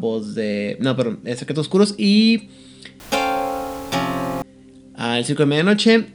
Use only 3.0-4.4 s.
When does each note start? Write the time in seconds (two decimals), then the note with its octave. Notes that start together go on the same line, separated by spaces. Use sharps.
3.12 C#4 A4 C5 F5 G5
3.92 C3 F3 C#4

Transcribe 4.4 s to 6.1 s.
Al Circo de Medianoche.